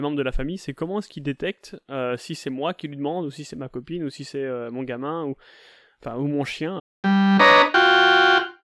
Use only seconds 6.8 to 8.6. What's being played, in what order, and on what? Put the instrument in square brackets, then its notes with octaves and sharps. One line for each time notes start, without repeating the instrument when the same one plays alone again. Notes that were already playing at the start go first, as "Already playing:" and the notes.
[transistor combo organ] G3
D4 B4 C#5 D#5 A#5
F4 F#4 G5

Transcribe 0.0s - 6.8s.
membres de la famille, c'est comment est-ce qu'il détecte euh, si c'est moi qui lui demande, ou si c'est ma copine, ou si c'est euh, mon gamin, ou enfin ou mon chien.